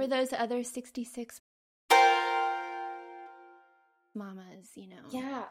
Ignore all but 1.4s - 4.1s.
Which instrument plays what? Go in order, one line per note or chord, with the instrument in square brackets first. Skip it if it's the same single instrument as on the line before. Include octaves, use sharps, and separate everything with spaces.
[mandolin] F4 A#4 C5 G5